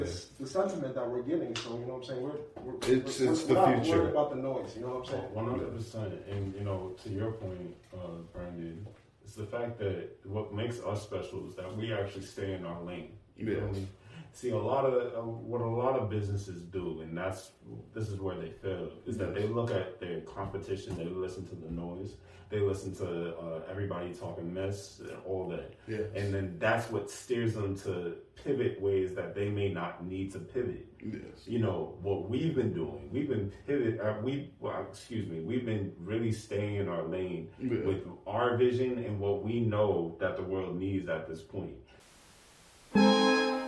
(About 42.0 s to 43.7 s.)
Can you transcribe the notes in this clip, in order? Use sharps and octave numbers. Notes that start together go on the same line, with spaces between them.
G#3 C4 D#4 A4 G#5